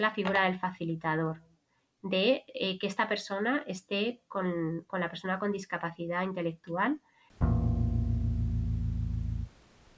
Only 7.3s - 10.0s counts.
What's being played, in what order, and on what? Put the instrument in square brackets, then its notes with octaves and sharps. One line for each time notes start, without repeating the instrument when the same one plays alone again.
[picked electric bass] A1 E2 A#2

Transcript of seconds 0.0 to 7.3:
la figura del facilitador de eh, que esta persona esté con, la persona con discapacidad intelectual